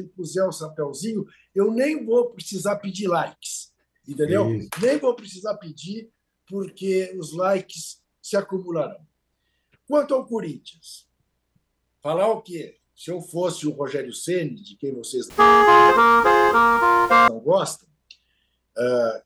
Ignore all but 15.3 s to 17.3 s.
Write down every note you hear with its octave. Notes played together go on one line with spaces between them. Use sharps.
A#3 G#4
F4
C5
A#3 A#4
F4 G#4 C5
A#3 A#4
F4
A#3 C5 F5